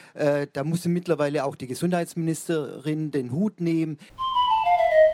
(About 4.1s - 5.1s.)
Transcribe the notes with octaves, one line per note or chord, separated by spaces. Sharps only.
C6
B5
A5
F5
E5
D#5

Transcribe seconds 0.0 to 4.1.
Äh, da musste mittlerweile auch die Gesundheitsministerin den Hut nehmen.